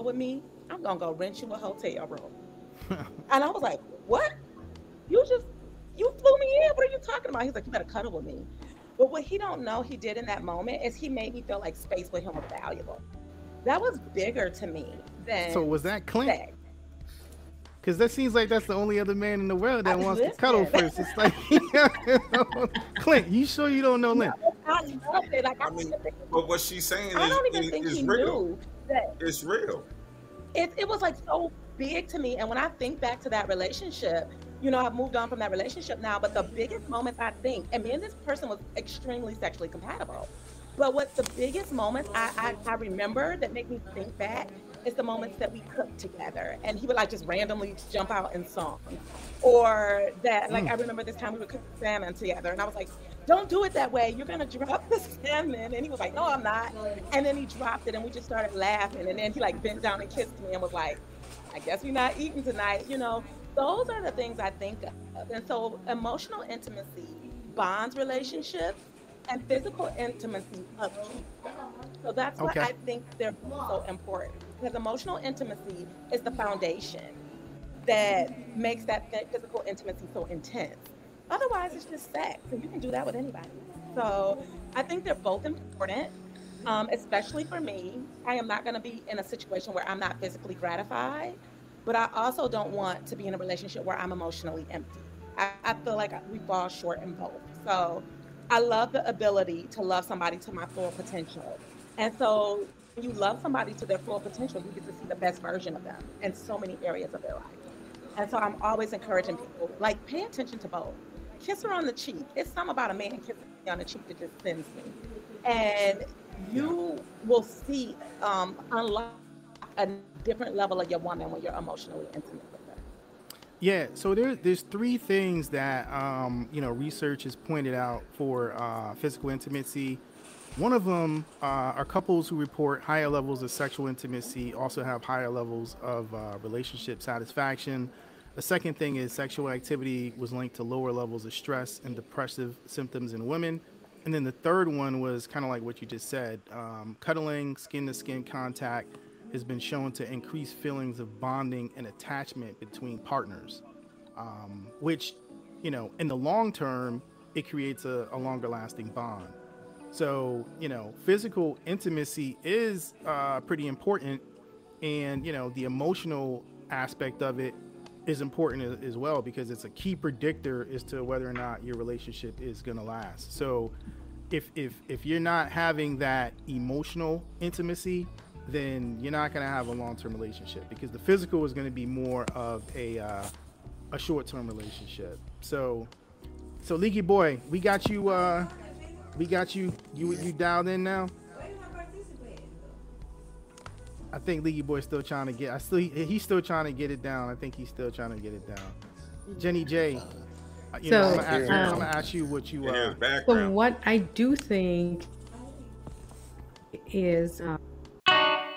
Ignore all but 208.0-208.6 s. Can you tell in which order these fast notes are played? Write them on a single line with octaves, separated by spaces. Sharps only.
F#4 D#4 D4